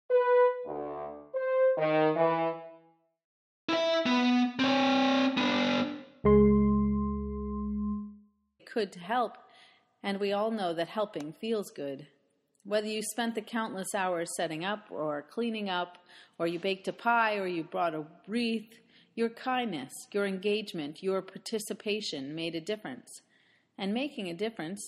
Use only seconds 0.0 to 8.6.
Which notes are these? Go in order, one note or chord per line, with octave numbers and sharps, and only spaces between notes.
B4
D2
C5
D#3
E3
E4 E5
B3
C4 C#5
B3 D4
C#2 G#3 C6